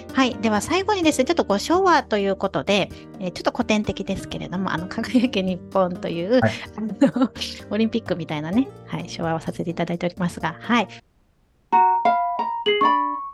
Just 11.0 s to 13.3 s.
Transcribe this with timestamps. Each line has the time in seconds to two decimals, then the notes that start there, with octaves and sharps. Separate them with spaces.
11.73 F#4 A#5
12.05 F5 B5
12.39 A#5
12.66 G#4 C7 F#7
12.81 D4 D5 B5 C#6